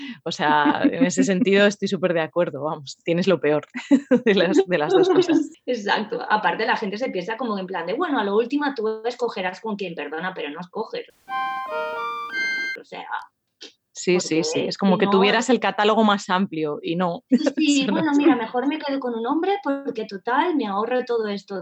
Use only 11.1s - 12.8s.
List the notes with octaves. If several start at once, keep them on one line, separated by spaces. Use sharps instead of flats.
G5 C6
A#4 D#5
D6
G6 C7